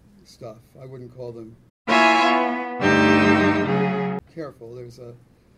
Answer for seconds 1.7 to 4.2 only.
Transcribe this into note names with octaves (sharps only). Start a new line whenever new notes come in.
A#3 E4 F4 C#5 E5 G#5
B3
D2 G2 D#4 G4 E6 G6
C#3 F#3 G#4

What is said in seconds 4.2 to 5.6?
careful. There's a,